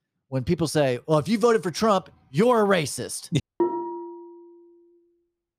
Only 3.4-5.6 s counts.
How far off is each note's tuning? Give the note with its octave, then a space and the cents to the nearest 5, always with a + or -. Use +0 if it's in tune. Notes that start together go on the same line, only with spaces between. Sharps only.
F4 -25